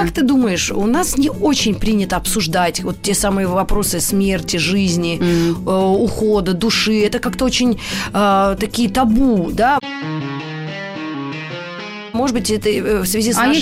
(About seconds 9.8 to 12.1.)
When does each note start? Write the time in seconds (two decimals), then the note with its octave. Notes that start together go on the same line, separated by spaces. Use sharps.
9.83 C#4
10.02 D#3
10.21 C#3
10.39 D#3
10.67 G3
10.96 D#3
11.14 C#3
11.33 D#3
11.51 F3
11.79 G#3